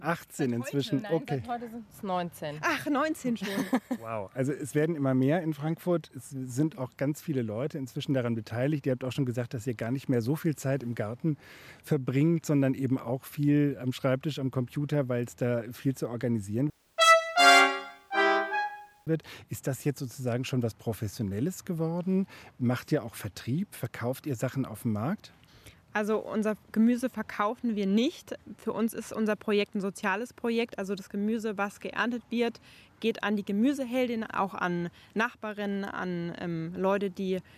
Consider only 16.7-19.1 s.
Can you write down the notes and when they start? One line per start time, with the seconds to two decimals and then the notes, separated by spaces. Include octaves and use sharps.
16.99 E5
17.36 G3 C#4 G4 F5
18.12 G#3 E4 G4 G5
18.51 G#5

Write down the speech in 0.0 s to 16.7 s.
18 seit inzwischen. Heute, nein, okay. Seit heute sind es 19. Ach, 19 schon. wow. Also es werden immer mehr in Frankfurt. Es sind auch ganz viele Leute inzwischen daran beteiligt. Ihr habt auch schon gesagt, dass ihr gar nicht mehr so viel Zeit im Garten verbringt, sondern eben auch viel am Schreibtisch, am Computer, weil es da viel zu organisieren